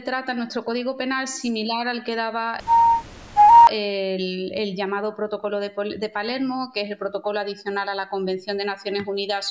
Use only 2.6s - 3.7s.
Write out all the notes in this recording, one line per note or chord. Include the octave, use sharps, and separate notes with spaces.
A#5
G#5
A#5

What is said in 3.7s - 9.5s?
el, llamado Protocolo de, Palermo, que es el protocolo adicional a la Convención de Naciones Unidas